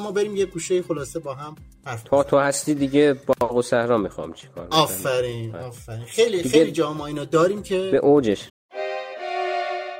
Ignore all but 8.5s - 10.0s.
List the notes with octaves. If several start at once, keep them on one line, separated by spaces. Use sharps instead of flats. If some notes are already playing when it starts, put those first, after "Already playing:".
G4 C5 D#5 F5
F#4 D5 D#5 F5 F#5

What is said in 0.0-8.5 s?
ما بریم یه گوشه خلاصه با هم حرف تا تو هستی دیگه باغ و صحرا می‌خوام چیکار آفرین آفرین. خیلی خیلی جا ما اینو داریم که به اوجش